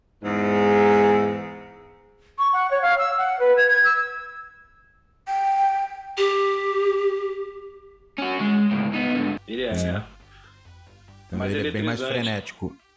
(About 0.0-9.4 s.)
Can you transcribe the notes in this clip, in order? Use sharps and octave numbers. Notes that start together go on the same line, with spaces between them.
E2 G#2
C#6
F#5
C#5
F5
E6
F#5
B4
G#6
G#6
E6
G5
G4
C#4 F#4
G#3
C#2 A2
B3 D#4
G#2 D3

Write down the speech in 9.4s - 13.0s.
Ele é. Mas ele é bem mais frenético.